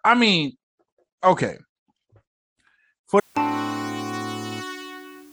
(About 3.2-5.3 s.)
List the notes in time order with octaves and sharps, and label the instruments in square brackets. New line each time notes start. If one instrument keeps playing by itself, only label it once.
[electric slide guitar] A2 C4 [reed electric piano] D4 [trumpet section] F#4 [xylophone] A5